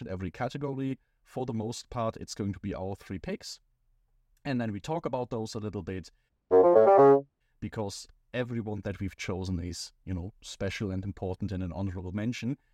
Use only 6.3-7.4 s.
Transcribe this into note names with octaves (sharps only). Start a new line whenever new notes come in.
F#2
F3
A2
G3
C#3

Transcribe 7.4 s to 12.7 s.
because everyone that we've chosen is, you know, special and important and an honorable mention